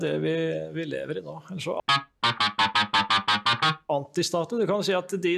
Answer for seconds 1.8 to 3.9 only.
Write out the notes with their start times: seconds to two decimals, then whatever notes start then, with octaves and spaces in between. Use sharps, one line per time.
1.89 C#3
2.24 A#2
2.40 G#2
2.59 G2
2.75 G#2
2.94 G2
3.10 G2
3.28 G#2
3.46 A#2
3.63 D#3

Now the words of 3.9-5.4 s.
antistatlig. Du kan si at de